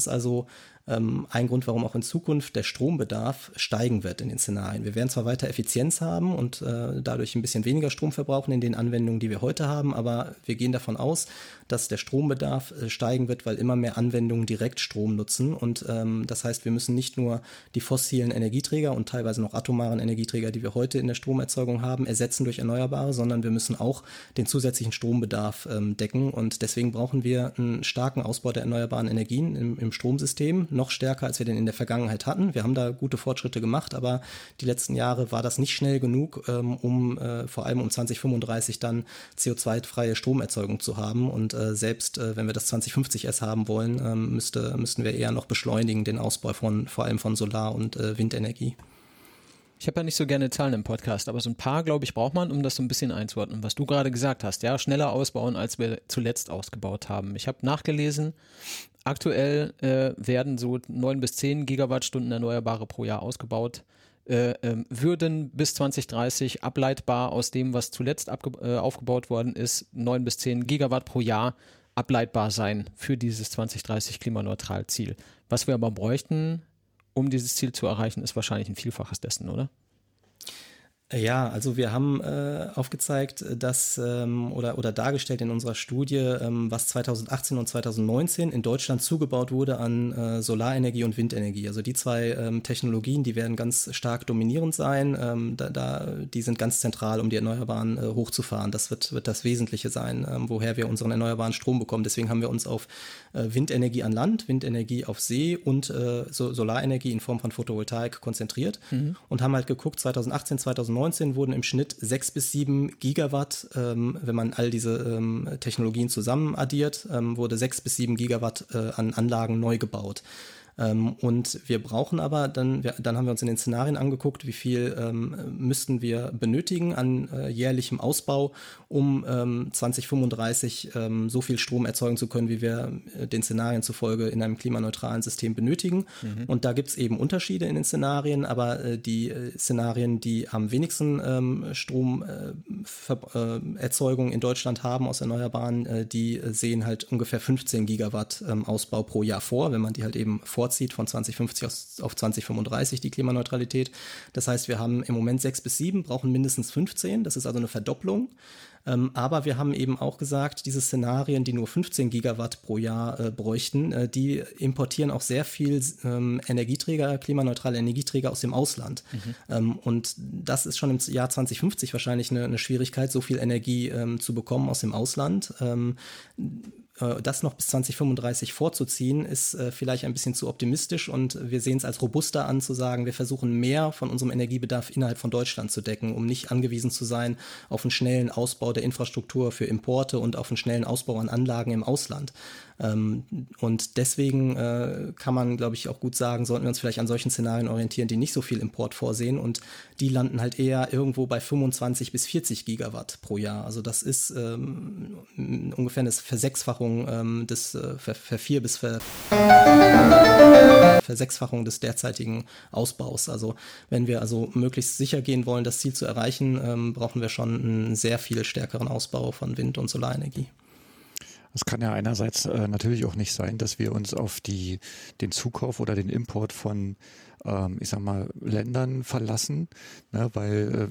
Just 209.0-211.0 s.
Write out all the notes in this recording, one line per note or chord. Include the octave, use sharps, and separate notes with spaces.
G#3
F#5
D4
G4
D#2
E4
A4
D4
C4
D6
F3